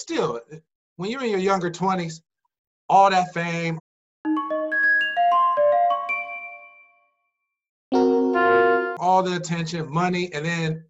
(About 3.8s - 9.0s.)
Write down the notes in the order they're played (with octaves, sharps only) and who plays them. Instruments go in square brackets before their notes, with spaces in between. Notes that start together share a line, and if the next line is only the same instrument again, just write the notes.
[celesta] D#4
C#6
D#5
G#6
G#6
F7
F5
C6
D5
F5
C#6
D7
[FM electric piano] C4 F#4 A#4
[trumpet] F4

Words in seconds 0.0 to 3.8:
still, when you're in your younger 20s, all that fame,